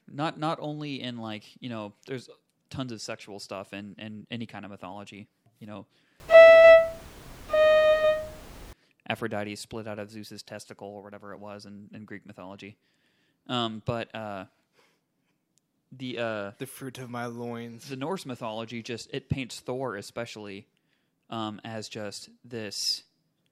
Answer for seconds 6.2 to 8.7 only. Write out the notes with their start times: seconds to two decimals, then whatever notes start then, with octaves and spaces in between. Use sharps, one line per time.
6.31 E5
7.52 D#5